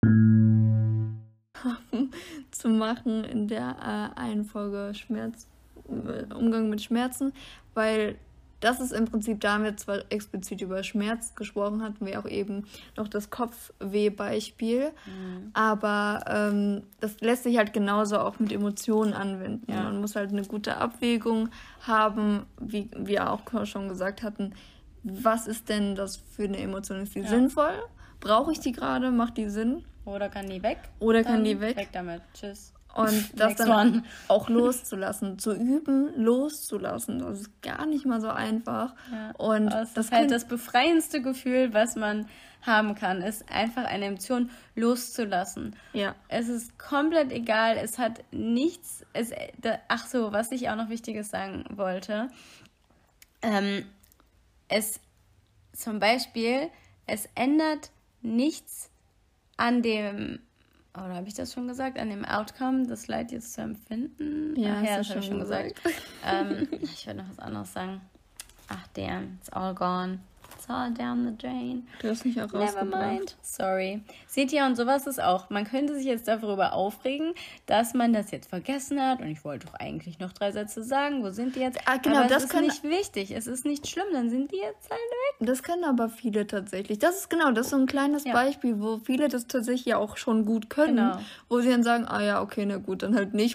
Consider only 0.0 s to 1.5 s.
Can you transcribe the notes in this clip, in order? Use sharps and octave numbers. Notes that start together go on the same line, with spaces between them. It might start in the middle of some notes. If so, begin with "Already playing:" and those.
A2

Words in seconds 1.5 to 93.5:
haben zu machen in der äh, einen Folge Schmerz, äh, Umgang mit Schmerzen, weil das ist im Prinzip, da haben wir zwar explizit über Schmerz gesprochen, hatten wir auch eben noch das Kopfweh-Beispiel, mhm. aber ähm, das lässt sich halt genauso auch mit Emotionen anwenden. Ja. Man muss halt eine gute Abwägung haben, wie wir auch schon gesagt hatten, was ist denn das für eine Emotion? Ist die ja. sinnvoll? Brauche ich die gerade? Macht die Sinn? Oder kann die weg? Oder kann die weg? Weg damit. Tschüss. Und das dann one. auch loszulassen, zu üben, loszulassen. Das ist gar nicht mal so einfach. Ja. Und das, das ist halt das befreiendste Gefühl, was man haben kann, ist einfach eine Emotion loszulassen. Ja. Es ist komplett egal. Es hat nichts. Es, ach so, was ich auch noch Wichtiges sagen wollte. ähm, es zum Beispiel, es ändert nichts an dem, oder habe ich das schon gesagt, an dem Outcome, das Leid jetzt zu empfinden? Ja, Ach, ja das habe ich schon gesagt. gesagt. ähm, ich werde noch was anderes sagen. Ach, damn, it's all gone. It's all down the drain. Du hast mich auch Never mind. Sorry. Seht ihr, und sowas ist auch. Man könnte sich jetzt darüber aufregen, dass man das jetzt vergessen hat. Und ich wollte doch eigentlich noch drei Sätze sagen. Wo sind die jetzt? Ah, genau, aber das ist kann, nicht wichtig. Es ist nicht schlimm. Dann sind die jetzt halt weg. Das können aber viele tatsächlich. Das ist genau, das ist so ein kleines ja. Beispiel, wo viele das tatsächlich ja auch schon gut können. Genau. Wo sie dann sagen, ah ja, okay, na gut, dann halt nicht.